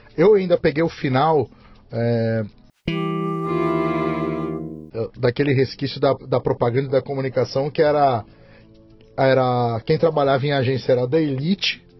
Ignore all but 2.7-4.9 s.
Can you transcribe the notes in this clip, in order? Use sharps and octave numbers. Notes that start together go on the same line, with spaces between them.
E3 G3 G4
D#2 E4 F4